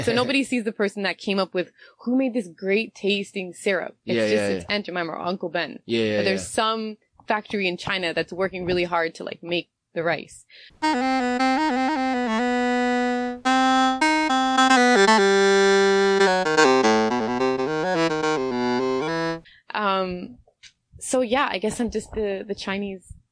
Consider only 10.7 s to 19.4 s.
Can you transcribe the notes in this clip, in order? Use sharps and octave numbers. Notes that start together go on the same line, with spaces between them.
D#4
B3
C4
B3
C4
D#4
B3
C4
D#4
C4
B3
A3
B3
C4
D#4
C4
C4
C4
B3
G3
A3
G3
G3
F#3
D#3
D#3
C3
A2
B2
A2
B2
C3
C3
D#3
F#3
E3
D#3
D#3
C3
B2
C3
D#3
E3